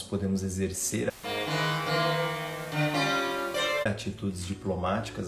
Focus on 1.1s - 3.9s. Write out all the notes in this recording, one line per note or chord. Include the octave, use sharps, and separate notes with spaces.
G#2 A#3
D#3 E3 G#3
D#3 E3 A#3
D3
G3 C#4 F4
A4 C5 D5